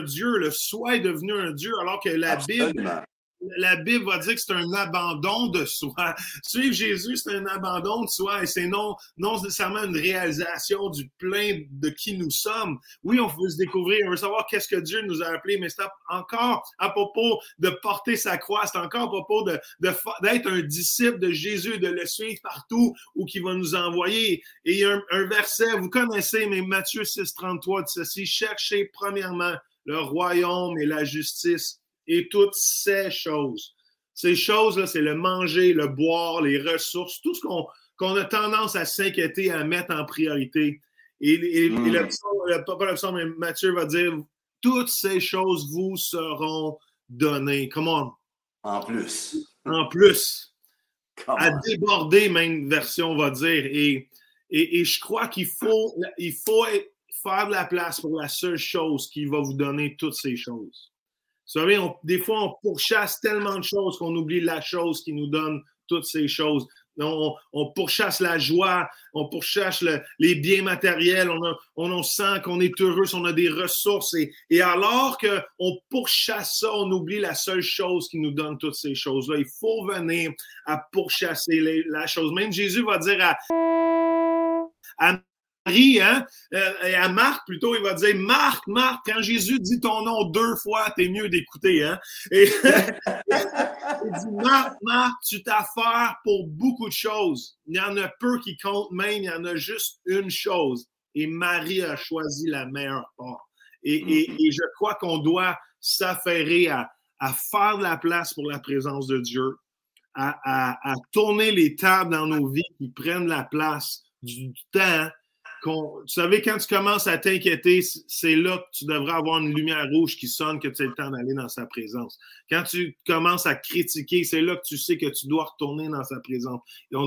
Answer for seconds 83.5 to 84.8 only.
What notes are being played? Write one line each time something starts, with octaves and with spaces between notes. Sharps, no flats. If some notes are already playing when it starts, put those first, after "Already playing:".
Already playing: E4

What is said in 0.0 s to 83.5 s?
Dieu. Le soi est devenu un Dieu, alors que la Bible la Bible va dire que c'est un abandon de soi. Suivre Jésus, c'est un abandon de soi et c'est non, non nécessairement une réalisation du plein de qui nous sommes. Oui, on veut se découvrir, on veut savoir qu'est-ce que Dieu nous a appelé, mais c'est encore à propos de porter sa croix, c'est encore à propos de, d'être un disciple de Jésus, de le suivre partout où qu'il va nous envoyer. Et il y a un, un verset, vous connaissez, mais Matthieu 6, 33 dit ceci, cherchez premièrement le royaume et la justice et toutes ces choses. Ces choses-là, c'est le manger, le boire, les ressources, tout ce qu'on a tendance à s'inquiéter, à mettre en priorité. Et, et, mm. le, psaume, mais Matthieu va dire toutes ces choses vous seront données. Comment? En plus. En plus. À déborder, même version, va dire. Et, et, je crois qu'il faut, il faut faire de la place pour la seule chose qui va vous donner toutes ces choses. Vous savez, des fois, on pourchasse tellement de choses qu'on oublie la chose qui nous donne toutes ces choses. on, pourchasse la joie, on pourchasse les biens matériels, on, on, sent qu'on est heureux, on a des ressources. Et, et alors qu'on pourchasse ça, on oublie la seule chose qui nous donne toutes ces choses-là. Il faut venir à pourchasser la chose. Même Jésus va dire